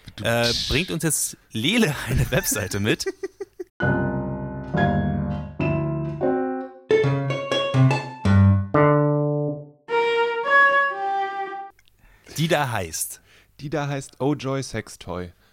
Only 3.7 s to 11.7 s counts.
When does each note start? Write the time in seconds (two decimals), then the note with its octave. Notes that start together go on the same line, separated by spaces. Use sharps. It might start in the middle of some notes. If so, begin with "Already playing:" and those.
3.80 F#1 C2 F4 F#6
4.74 G1 D#2 G#2 F5 G#6
5.59 D2 F3 E4 F4 E7
6.21 C4 F#4
6.91 A4
7.03 C#3
7.30 C#5
7.52 C#5
7.74 C3
7.91 A5
8.25 G2
8.74 D3
9.90 A#4
10.44 C#5
10.92 G4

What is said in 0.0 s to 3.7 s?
äh, bringt uns jetzt Lele eine Webseite mit,